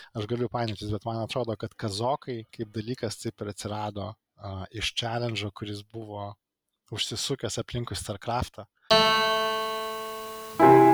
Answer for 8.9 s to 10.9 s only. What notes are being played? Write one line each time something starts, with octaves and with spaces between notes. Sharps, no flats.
A3
C3 E4 G#5